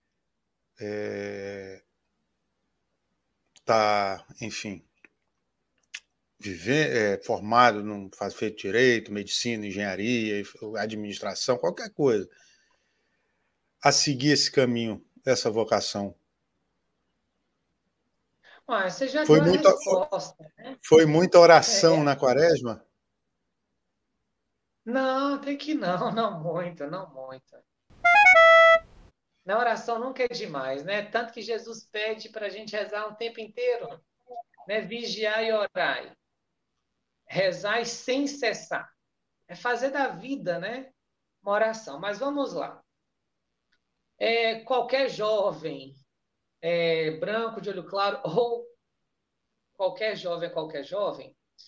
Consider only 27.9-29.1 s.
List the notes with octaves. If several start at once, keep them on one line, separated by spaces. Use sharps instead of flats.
F5
G#5
F#5
E5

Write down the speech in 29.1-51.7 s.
Na oração nunca é demais, né? Tanto que Jesus pede para a gente rezar o tempo inteiro, né? Vigiar e orar rezar sem cessar. É fazer da vida, né? Uma oração. Mas vamos lá. É, qualquer jovem é, branco de olho claro ou qualquer jovem, qualquer jovem,